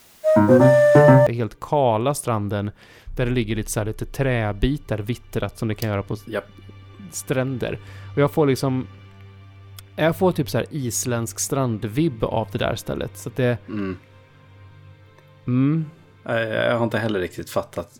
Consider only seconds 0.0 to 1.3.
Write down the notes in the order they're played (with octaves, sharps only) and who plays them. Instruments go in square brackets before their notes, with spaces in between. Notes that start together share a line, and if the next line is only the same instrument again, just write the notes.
[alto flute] D#5
[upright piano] G#2
[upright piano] B2 [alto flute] C5
[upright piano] C3 [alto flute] D5
[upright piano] D3
C3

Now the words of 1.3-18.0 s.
ja. helt kala stranden. Där det ligger lite, så här, lite träbitar vittrat som det kan göra på yep. stränder. Och jag får liksom... Jag får typ så här isländsk strandvibb av det där stället. Så att det... Mm. Mm. Jag har inte heller riktigt fattat